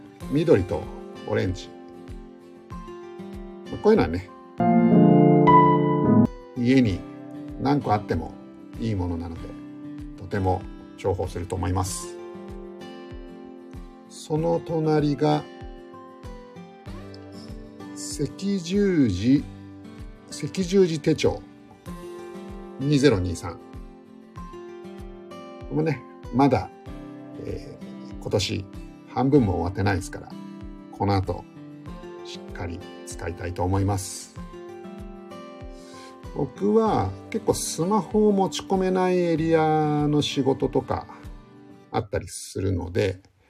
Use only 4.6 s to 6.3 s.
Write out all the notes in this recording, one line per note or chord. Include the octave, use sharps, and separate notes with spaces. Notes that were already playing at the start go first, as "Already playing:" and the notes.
Already playing: A#2 F3 A3 F5
D3 F3 G#3
B5
A2 E3 G#3 B3